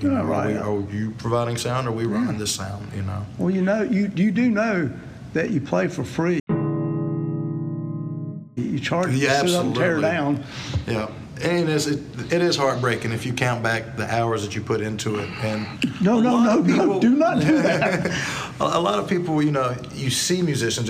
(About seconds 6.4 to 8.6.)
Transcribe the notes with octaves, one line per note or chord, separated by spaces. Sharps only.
A#2 D3 E3 G#3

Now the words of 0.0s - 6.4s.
You Yeah, know, right. Are, we, are you providing sound? Or are we running this sound? You know. well, you know, you you do know that you play for free.